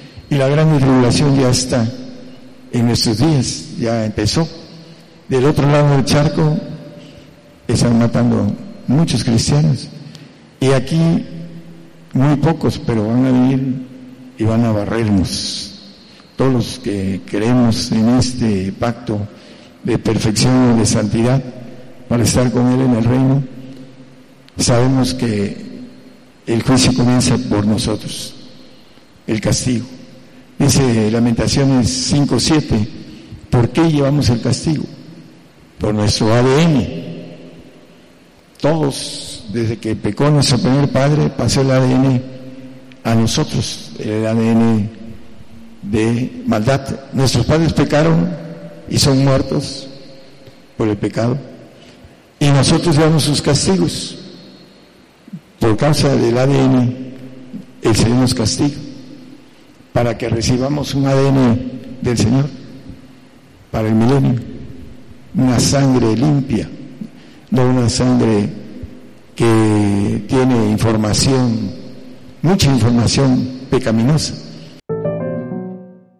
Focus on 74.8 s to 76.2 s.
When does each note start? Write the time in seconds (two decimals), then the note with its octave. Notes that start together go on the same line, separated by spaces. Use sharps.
74.89 A1 A4
75.04 A1 D5
75.20 B2 C5
75.36 B2
75.51 F#3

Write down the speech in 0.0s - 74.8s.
Y la grande tribulación ya está en nuestros días, ya empezó. Del otro lado del charco están matando muchos cristianos. Y aquí muy pocos, pero van a venir y van a barrernos. Todos los que creemos en este pacto de perfección y de santidad para estar con Él en el reino, sabemos que el juicio comienza por nosotros, el castigo. Dice Lamentaciones 5.7, ¿por qué llevamos el castigo? Por nuestro ADN. Todos, desde que pecó nuestro primer padre, pasó el ADN a nosotros, el ADN de maldad. Nuestros padres pecaron y son muertos por el pecado. Y nosotros llevamos sus castigos. Por causa del ADN, el Señor nos castiga para que recibamos un ADN del Señor para el milenio. una sangre limpia, no una sangre que tiene información, mucha información pecaminosa.